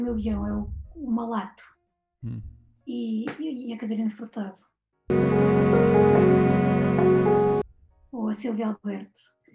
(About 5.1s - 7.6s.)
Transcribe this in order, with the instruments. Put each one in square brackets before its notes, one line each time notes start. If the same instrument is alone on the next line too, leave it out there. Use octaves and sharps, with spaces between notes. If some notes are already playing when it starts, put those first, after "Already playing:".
Already playing: [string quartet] F#2 C#3 G#3 B3 [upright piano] F#4 A#4
[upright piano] G#4
A#4
G#4
F#4
F#4
G#4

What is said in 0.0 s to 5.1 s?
meu guião é o, o Malato hum. e, e a Catarina Furtado